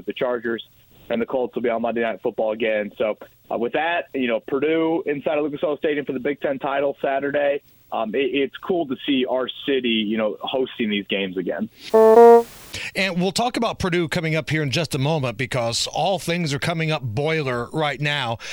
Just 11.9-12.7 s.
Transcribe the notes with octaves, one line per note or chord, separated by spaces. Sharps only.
A3
A#3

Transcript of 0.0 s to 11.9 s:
The Chargers and the Colts will be on Monday Night Football again. So uh, with that, you know, Purdue inside of Lucas Oil Stadium for the Big Ten title Saturday. Um, it, it's cool to see our city, you know, hosting these games again.